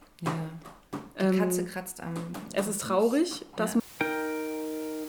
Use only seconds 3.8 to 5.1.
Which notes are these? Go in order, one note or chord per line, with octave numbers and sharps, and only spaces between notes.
D#4 A#4 G5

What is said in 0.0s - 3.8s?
Ja. Die ähm, Katze kratzt am. Es ist traurig, dass ja.